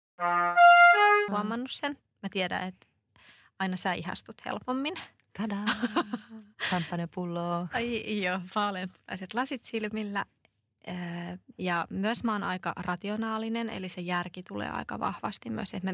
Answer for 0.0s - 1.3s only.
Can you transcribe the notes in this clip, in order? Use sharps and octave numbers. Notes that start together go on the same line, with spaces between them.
F3
F5
G#4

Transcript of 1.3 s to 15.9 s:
huomannut sen. Mä tiedän, että aina sä ihastut helpommin. Tada! Champagnepulloa. Ai joo, vaaleanpunaiset lasit silmillä. Ja myös mä oon aika rationaalinen, eli se järki tulee aika vahvasti myös, että mä